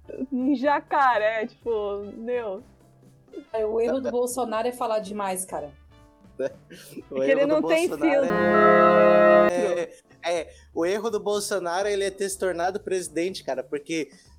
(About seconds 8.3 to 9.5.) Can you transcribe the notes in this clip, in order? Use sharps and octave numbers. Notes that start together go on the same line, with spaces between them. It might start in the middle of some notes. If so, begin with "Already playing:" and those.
Already playing: G#2 F3 G#3
E5
D#5